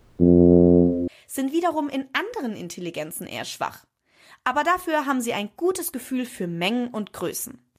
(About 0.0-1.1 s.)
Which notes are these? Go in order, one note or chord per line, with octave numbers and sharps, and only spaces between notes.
F2